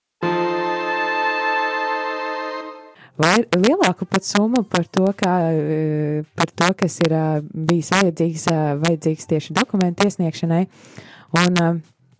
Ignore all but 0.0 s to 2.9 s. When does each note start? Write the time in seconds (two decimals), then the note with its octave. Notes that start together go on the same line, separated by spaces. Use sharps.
0.22 F3 D#4 A4 C5 A5